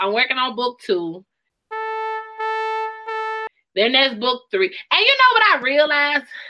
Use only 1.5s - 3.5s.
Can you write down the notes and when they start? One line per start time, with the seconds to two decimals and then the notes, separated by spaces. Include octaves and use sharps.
1.72 A4
2.40 A4
3.08 A4